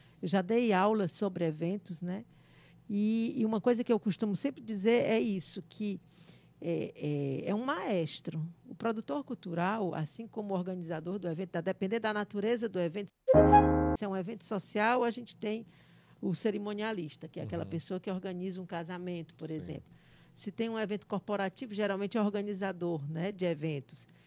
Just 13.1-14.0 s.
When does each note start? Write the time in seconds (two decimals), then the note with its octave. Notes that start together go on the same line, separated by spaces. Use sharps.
13.28 C5
13.34 D#2 D#3 C4 G#4 D#5
13.52 G#5